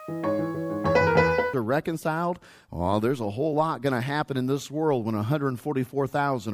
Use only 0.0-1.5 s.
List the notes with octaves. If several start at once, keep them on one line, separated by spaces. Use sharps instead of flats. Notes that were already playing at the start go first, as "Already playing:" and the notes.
Already playing: D#5
E3
G#2 C#5
E3
E3
G#2
E2 C#5
B4
E2
A#4
E2 B4
B4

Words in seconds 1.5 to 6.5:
are reconciled? Well, there's a whole lot going to happen in this world when 144,000